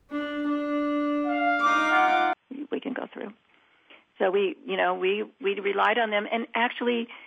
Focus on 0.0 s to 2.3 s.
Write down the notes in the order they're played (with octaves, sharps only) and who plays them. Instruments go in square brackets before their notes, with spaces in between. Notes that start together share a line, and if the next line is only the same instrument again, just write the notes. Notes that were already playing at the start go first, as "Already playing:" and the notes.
[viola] D4
D4
[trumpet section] F5
[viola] D#4 D6
[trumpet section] F4 F#5